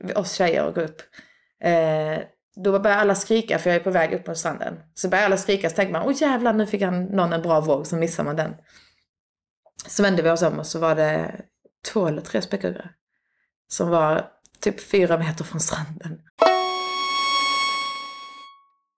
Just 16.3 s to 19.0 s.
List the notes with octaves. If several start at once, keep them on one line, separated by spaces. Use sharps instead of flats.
F#4 E5 C#6